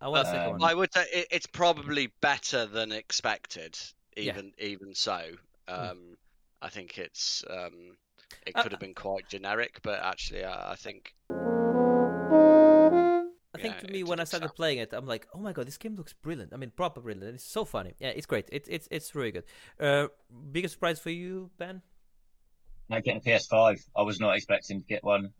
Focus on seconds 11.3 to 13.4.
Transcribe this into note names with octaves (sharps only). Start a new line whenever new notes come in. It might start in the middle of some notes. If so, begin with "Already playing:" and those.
Already playing: F2 C#3 F3 G#3
A#3
B3
D#4
F4